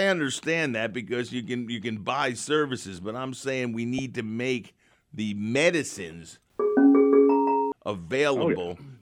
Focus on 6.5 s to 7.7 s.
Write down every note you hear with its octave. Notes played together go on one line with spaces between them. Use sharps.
G#4
C#4
G#4
G#4
A#5
A#5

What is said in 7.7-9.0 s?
available oh, yeah.